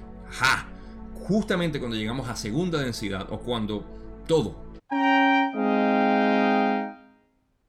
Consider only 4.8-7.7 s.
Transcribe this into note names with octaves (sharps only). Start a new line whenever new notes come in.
C#4 G5 A#5
G#3 C4 D#4 D#5 F5 G5